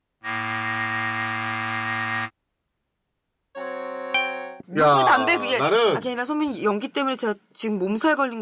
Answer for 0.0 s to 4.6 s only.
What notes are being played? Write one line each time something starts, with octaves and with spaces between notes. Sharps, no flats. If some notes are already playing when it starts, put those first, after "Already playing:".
A2 A#3 A#6
F#3 C4 C#5
G5